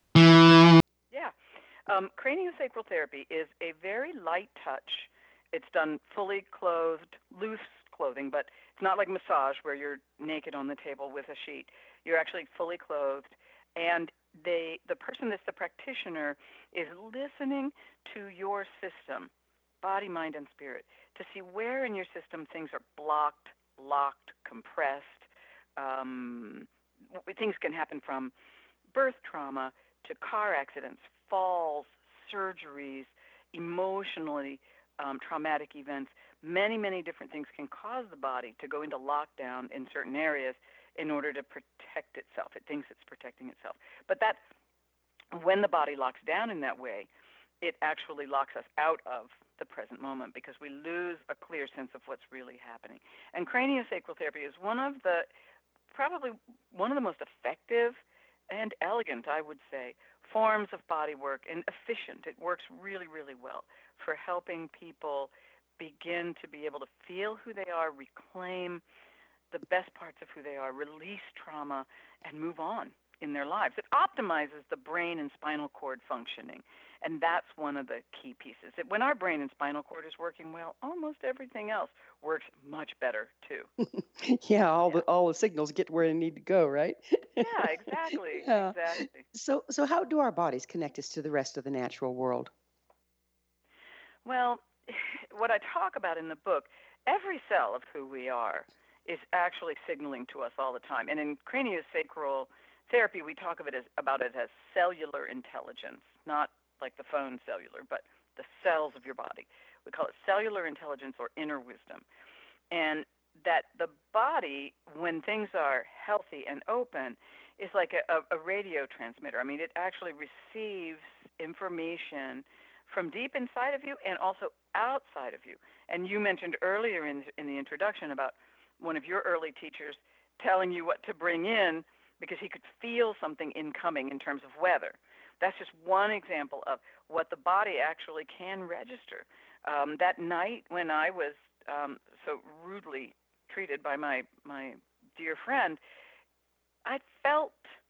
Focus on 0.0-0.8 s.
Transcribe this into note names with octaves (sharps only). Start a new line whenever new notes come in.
E3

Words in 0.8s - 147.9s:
Yeah. Um, craniosacral therapy is a very light touch. It's done fully clothed, loose clothing, but it's not like massage where you're naked on the table with a sheet. You're actually fully clothed, and they, the person that's the practitioner is listening to your system, body, mind, and spirit, to see where in your system things are blocked, locked, compressed. Um, things can happen from birth trauma to car accidents, falls, surgeries, emotionally um, traumatic events. Many, many different things can cause the body to go into lockdown in certain areas in order to protect itself. It thinks it's protecting itself. But that, when the body locks down in that way, it actually locks us out of the present moment because we lose a clear sense of what's really happening. And craniosacral therapy is one of the, probably one of the most effective and elegant, I would say, forms of body work and efficient. It works really, really well for helping people begin to be able to feel who they are, reclaim the best parts of who they are, release trauma, and move on in their lives. It optimizes the brain and spinal cord functioning. And that's one of the key pieces. When our brain and spinal cord is working well, almost everything else works much better too. yeah, all yeah. the all the signals get where they need to go, right? yeah, exactly. yeah. Exactly. So so how do our bodies connect us to the rest of the natural world? Well, what I talk about in the book, every cell of who we are is actually signaling to us all the time. And in craniosacral therapy, we talk of it as, about it as cellular intelligence, not like the phone cellular, but the cells of your body. We call it cellular intelligence or inner wisdom. And that the body, when things are healthy and open, is like a, a radio transmitter. I mean, it actually receives information from deep inside of you and also outside of you. And you mentioned earlier in, in the introduction about one of your early teachers telling you what to bring in because he could feel something incoming in terms of weather. That's just one example of what the body actually can register. Um, that night when I was um, so rudely treated by my my dear friend, I felt